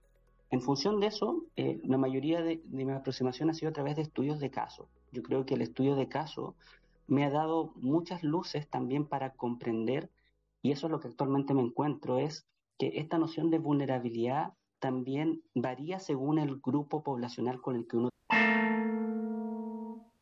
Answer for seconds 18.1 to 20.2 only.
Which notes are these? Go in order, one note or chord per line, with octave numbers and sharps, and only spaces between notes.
A3 A#3 A5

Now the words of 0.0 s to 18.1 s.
En función de eso, eh, la mayoría de, mi aproximación ha sido a través de estudios de caso. Yo creo que el estudio de caso me ha dado muchas luces también para comprender, y eso es lo que actualmente me encuentro, es que esta noción de vulnerabilidad también varía según el grupo poblacional con el que uno